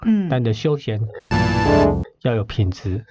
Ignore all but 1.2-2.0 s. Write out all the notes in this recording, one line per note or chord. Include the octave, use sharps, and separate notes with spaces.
B1 G2 A#2 E3 A5
C2 F2 G#3 A3 D4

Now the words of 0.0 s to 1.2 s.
嗯，但你的休闲